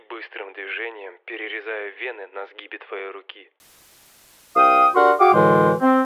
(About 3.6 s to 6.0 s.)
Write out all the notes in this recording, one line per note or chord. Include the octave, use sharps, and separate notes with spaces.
C2 F5 G5 D#6
D4 F#4 G4 A#4 F#5 C6
F#4 G#4 F5 G5 D6
F#2 A2 D3 E3 G#3 C5
C4